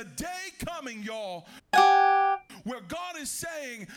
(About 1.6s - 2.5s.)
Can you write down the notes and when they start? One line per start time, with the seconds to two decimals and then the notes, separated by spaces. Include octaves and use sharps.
1.73 G4 F#5 G#5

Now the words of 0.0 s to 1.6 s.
day coming, y'all,